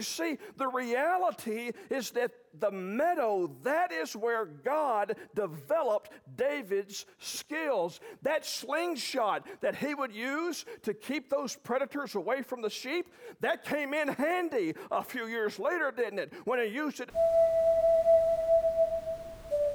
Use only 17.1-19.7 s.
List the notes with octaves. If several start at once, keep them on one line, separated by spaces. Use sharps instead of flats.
E5
D5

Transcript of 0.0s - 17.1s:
you see, the reality is that the meadow, that is where God developed David's skills. That slingshot that he would use to keep those predators away from the sheep, that came in handy a few years later, didn't it? When he used it